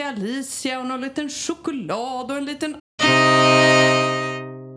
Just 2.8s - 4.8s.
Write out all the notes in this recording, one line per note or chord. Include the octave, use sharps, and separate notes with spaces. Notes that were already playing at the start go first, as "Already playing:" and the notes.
C3 D#4 D#5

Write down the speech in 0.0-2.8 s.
Alicia och någon liten choklad och en liten